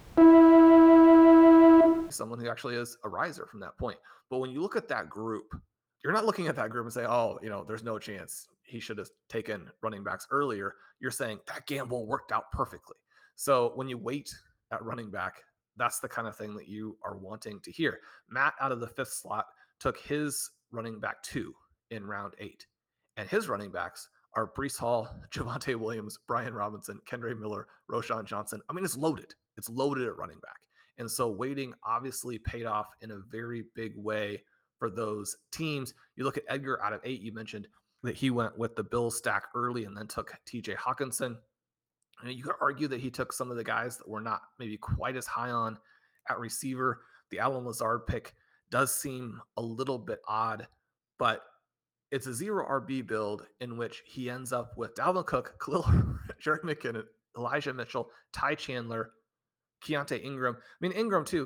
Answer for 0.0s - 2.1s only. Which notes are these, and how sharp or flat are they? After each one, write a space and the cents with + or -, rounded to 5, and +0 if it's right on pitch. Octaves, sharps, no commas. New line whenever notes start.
E4 -5